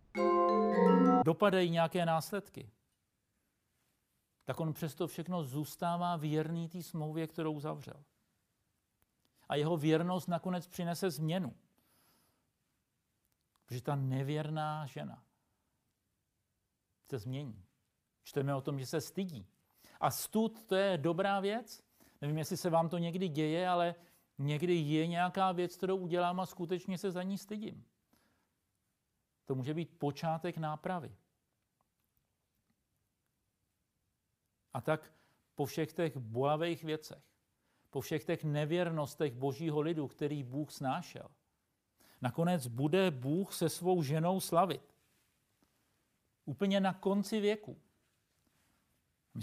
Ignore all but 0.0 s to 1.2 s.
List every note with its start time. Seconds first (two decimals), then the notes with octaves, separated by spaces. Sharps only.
0.15 G#3 F4 G4 C5 F5 C6
0.49 A4
0.72 F#3 G#4 A#4 B4 A#5
0.86 C4 C#4 E6
1.06 F#5